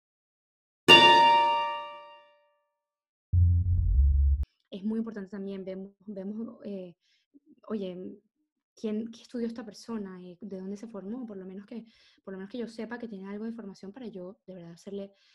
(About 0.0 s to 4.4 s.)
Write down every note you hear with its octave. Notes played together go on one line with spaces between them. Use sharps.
D5 A#5 D6
F2
D#1
F#1
C#2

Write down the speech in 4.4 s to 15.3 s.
Es muy importante también, vemos, vemos eh, oye, ¿quién, ¿qué estudió esta persona? ¿De dónde se formó? Por lo, menos que, por lo menos que yo sepa que tiene algo de información para yo de verdad hacerle